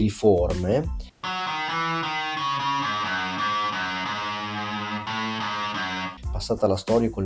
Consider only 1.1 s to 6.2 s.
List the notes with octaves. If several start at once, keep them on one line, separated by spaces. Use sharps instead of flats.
F#3
D#3
E3
D#3
C#3
C#3
G#2
F#2
G#2
F#2
G#2
A2
G#2
F#2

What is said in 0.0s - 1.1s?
riforme,